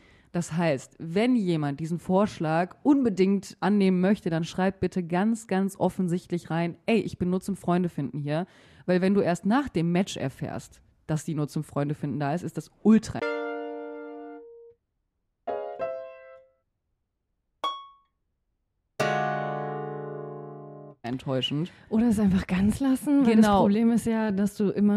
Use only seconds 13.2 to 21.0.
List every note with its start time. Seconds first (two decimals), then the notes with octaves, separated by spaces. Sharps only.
13.22 D4 A#4 F5
15.47 G#4 B4 C#5 D#5 F5
15.79 C5 E5
17.64 C#6
19.00 D3 G#3 F4 F#4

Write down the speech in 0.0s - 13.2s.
Das heißt, wenn jemand diesen Vorschlag unbedingt annehmen möchte, dann schreib bitte ganz, ganz offensichtlich rein, ey, ich bin nur zum Freunde finden hier. Weil wenn du erst nach dem Match erfährst, dass die nur zum Freunde finden da ist, ist das ultra